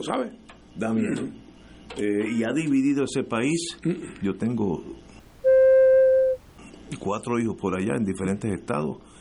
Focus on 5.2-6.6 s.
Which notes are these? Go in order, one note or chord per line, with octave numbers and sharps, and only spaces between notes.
C5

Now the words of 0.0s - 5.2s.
¿sabes? Da miedo. Eh, y ha dividido ese país. Yo tengo